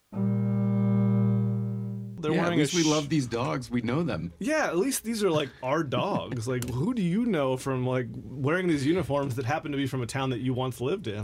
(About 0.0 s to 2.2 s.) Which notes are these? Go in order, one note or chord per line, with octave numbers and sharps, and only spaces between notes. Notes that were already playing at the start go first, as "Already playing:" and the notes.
A#2 G3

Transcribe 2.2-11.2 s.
They're yeah, at least a we love these dogs. We know them. yeah, at least these are like our dogs. Like, who do you know from like wearing these uniforms that happen to be from a town that you once lived in?